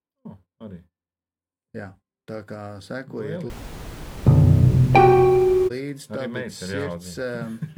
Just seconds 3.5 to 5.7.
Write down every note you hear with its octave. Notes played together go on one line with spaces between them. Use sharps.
B1 F#2 D3 D#3
F1 B2
F#4 G4 G5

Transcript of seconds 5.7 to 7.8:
līdzi, tā bija sirds.